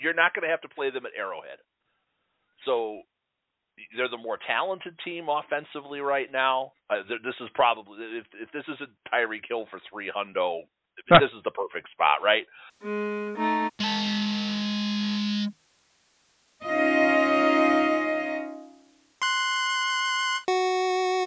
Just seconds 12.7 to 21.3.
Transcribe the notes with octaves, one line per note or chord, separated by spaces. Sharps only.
G#3
A3 D#4
G#3 A5
C#4 D#4 F4 D#5
C6 F#6
F#4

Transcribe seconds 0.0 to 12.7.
you're not going to have to play them at Arrowhead. So they're the more talented team offensively right now. Uh, this is probably if if this isn't Tyreek Hill for three hundo, this is the perfect spot, right?